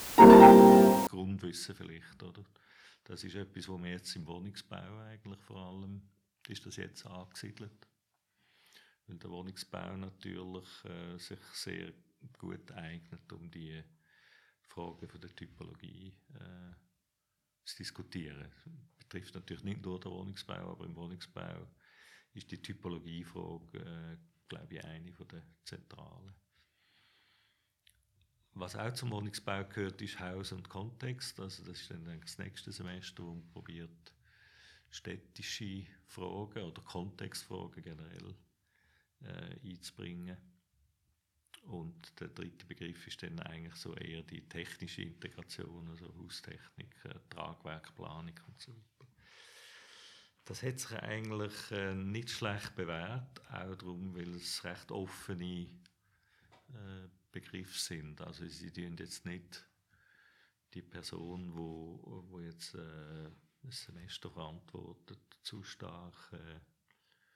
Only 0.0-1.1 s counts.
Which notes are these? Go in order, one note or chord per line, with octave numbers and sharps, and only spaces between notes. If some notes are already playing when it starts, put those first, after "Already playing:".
A#2 G3 C4 E4 A#4 A#5
A5
G5 A#5